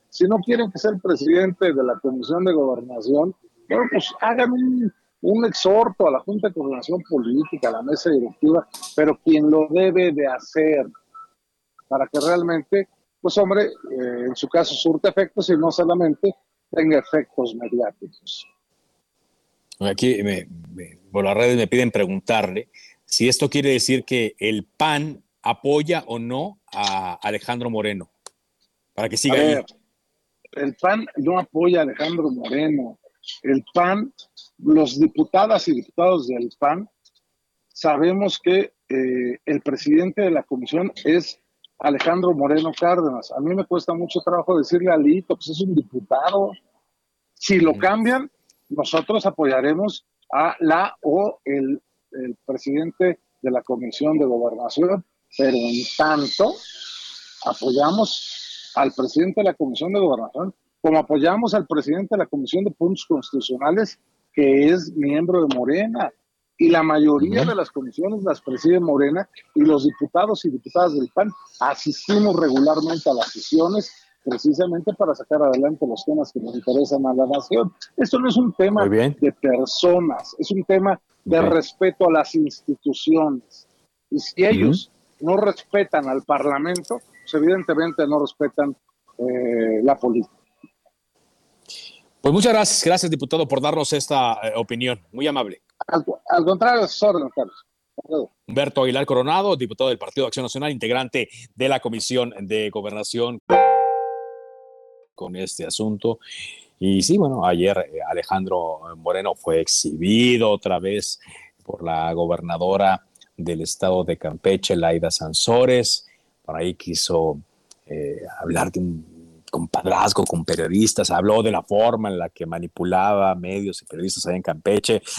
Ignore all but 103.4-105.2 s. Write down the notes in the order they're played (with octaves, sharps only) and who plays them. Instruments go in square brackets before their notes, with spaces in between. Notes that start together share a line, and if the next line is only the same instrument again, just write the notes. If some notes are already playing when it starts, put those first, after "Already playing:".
[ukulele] A#4 C5 G5